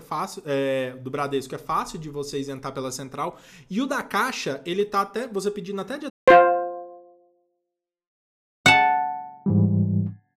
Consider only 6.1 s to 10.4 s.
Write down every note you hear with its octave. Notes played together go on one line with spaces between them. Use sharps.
F4 C5
F#5 A5
G#2 E3 G3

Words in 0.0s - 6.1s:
fácil, é, do Bradesco é fácil de você isentar pela central. E o da Caixa, ele tá até. Você pedindo até dia